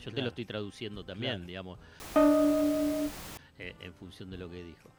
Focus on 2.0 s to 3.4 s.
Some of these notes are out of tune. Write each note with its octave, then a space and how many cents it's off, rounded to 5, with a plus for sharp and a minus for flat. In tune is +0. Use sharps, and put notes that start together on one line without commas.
D4 +0 D#5 +0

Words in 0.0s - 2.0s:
Yo te lo estoy traduciendo también, Claro. digamos,